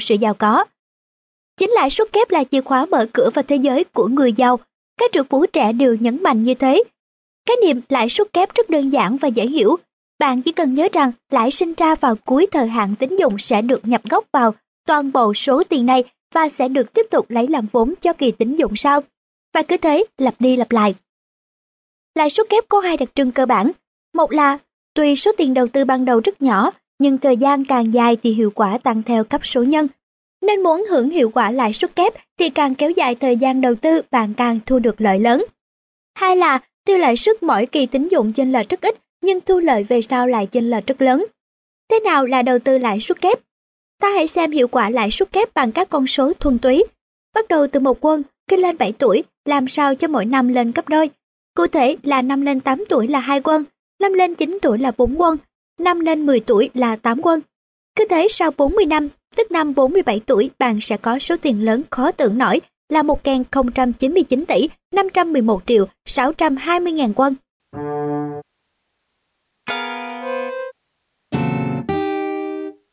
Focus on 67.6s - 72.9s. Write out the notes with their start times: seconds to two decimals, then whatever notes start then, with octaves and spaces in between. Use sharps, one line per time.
67.75 D3
69.68 B3 G#4 A#4 F5 D6
70.23 B4 C5
71.32 E2 A#2 C#3 F#3 C4 A4
71.89 D#4 G4